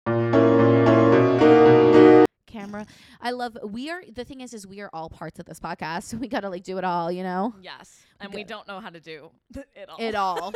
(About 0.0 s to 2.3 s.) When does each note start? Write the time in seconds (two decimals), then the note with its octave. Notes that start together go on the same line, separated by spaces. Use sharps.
0.06 A#2
0.33 A#3 C#4 E4
0.59 A#2
0.86 A#3 C#4 E4
1.12 B2
1.39 A#3 D#4 F#4
1.66 B2
1.93 A#3 D#4 F#4